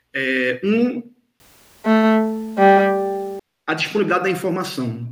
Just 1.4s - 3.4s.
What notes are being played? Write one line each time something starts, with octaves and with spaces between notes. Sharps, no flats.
A3
G3